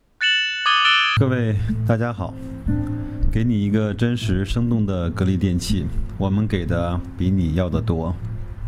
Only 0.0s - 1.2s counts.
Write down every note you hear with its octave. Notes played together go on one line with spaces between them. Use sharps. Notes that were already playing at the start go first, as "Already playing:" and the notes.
F#6 A6 C#7 E7 F#7
D6 D#6 G#6 A6 D#7 G7
E6 F#6 A6 D7 E7 G7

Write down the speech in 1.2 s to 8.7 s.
各位大家好，给你一个真实生动的格力电器，我们给的比你要的多。